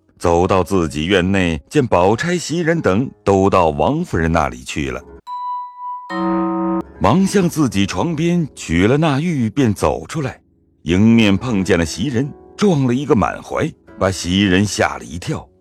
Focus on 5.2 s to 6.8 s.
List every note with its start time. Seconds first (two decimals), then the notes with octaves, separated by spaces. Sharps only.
5.27 B5
6.09 F#3 E4 C#5 A#5 C6 D#6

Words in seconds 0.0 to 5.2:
走到自己院内，见宝钗、袭人等都到王夫人那里去了，